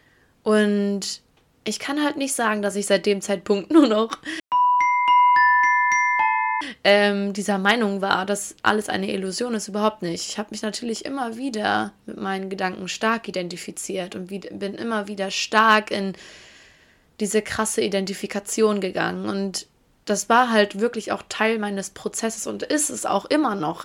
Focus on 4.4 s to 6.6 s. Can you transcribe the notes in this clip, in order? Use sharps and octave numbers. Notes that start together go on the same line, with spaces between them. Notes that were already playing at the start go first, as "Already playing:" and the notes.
B5
C7
B5
A6
C7
C7
A5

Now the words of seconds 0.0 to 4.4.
Und ich kann halt nicht sagen, dass ich seit dem Zeitpunkt nur noch